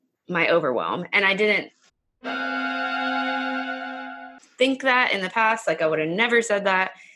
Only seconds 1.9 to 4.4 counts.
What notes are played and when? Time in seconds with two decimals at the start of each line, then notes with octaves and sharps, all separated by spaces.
2.25 C4 F5 F#5 G#5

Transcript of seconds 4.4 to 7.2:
think that in the past like i would have never said that.